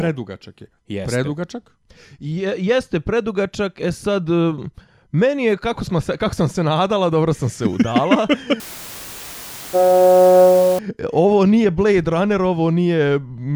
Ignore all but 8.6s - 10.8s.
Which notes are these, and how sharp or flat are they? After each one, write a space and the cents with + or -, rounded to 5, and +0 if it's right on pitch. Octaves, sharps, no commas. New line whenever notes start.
F#3 -20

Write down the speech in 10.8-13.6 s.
ovo nije Blade Runner, ovo nije,